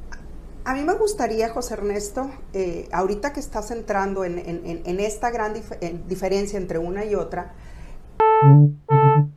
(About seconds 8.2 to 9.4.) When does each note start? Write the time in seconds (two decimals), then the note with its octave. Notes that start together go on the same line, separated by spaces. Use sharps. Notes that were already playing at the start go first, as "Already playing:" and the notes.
Already playing: A4
8.41 C#3
8.54 D3
8.90 C#3 A4
9.02 C#3
9.14 D3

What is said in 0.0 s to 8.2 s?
A mí me gustaría, José Ernesto, eh, ahorita que estás entrando en, esta gran diferencia entre una y otra,